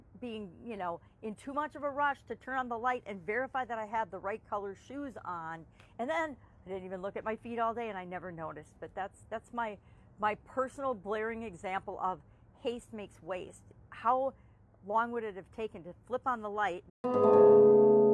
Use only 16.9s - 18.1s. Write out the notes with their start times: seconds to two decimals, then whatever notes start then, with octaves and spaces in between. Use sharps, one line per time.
17.04 B3
17.14 G#2
17.23 A3
17.33 C#3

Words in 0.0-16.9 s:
being, you know, in too much of a rush to turn on the light and verify that I had the right color shoes on. And then I didn't even look at my feet all day and I never noticed. But that's that's my my personal blaring example of haste makes waste. How long would it have taken to flip on the light,